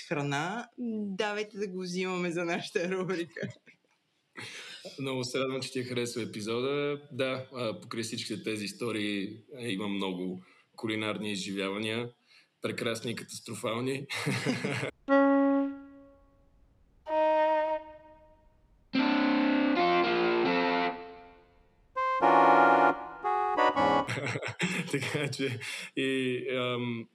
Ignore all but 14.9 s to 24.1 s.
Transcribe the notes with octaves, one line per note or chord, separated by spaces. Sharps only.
C#4
D#4
C4 D4
C4 F4
F3 A#3
C4 A4
C5
E3 C#4 D4 F4 F#4 A#4
F#4 G#4
D4 D#4 F#4 B4 C#5 B5
E2 G#2 C#4 D4 B5 C#6